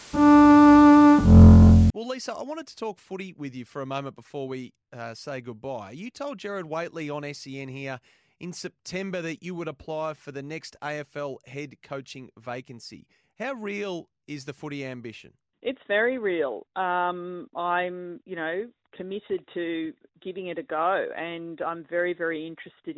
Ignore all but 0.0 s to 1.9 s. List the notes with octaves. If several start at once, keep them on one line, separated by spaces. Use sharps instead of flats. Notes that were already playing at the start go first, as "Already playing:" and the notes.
D4
F1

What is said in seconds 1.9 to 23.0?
Well, Lisa, I wanted to talk footy with you for a moment before we uh, say goodbye. You told Gerard Whateley on SEN here in September that you would apply for the next AFL head coaching vacancy. How real is the footy ambition? It's very real. Um, I'm, you know, committed to giving it a go, and I'm very, very interested